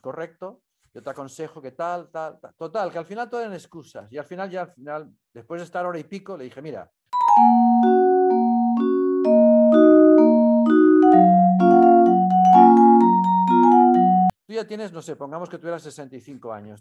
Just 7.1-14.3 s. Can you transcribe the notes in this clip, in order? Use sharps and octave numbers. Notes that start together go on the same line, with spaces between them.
B5
A#5
G#5
A#3 F#5
C#4 F#4
A#3
C#4 F#4
A#3 D#5
D#4 F#4
A#3
D#4 F#4
F#5
F#3 F5
A#3 C#4 F4 F5
F#5
F5
F#3 F#5
F#5
F#5
A#3 C#4 F4 G#5
G#5
F#3 A#5
A#5
B3 F4 A#5
G#5
F#5
F#3 F#5